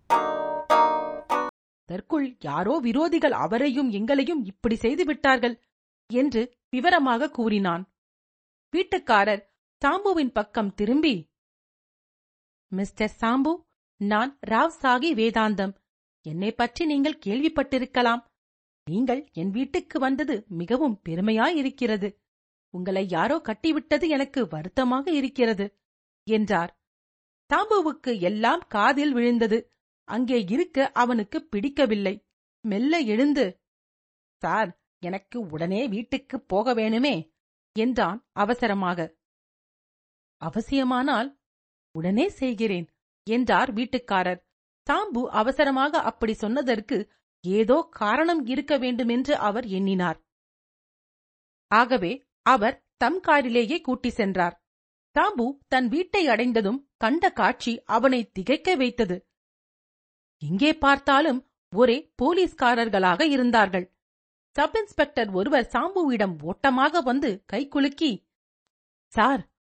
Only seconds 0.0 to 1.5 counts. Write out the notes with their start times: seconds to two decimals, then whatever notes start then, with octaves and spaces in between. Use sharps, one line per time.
0.10 D3 F#3 A#3 D#4
0.70 D3 F#3 A#3 D#4
1.30 F#3 B3 D4 F#4